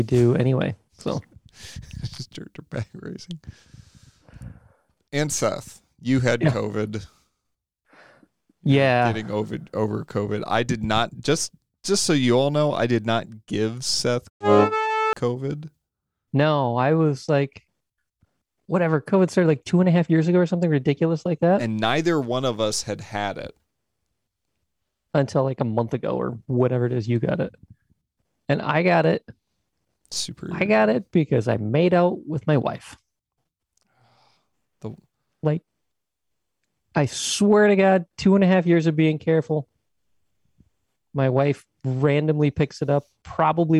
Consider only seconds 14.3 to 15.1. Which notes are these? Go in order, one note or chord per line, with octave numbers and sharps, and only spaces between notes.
G#2 G#3 C#4 G#4
A4
A4